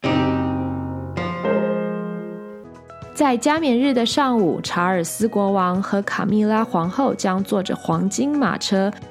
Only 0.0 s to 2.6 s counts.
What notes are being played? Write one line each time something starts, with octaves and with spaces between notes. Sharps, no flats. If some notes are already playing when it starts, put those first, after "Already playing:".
F#1 C4 D#4 G4
F3
G#3 A#4 C5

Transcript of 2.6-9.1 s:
在加冕日的上午，查尔斯国王和卡米拉皇后将坐着黄金马车，